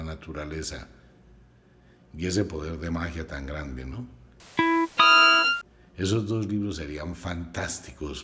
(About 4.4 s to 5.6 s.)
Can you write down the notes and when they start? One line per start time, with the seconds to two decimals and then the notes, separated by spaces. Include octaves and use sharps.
4.59 E4
4.99 E4 D#6 F6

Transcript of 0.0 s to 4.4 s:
naturaleza, y ese poder de magia tan grande, ¿no?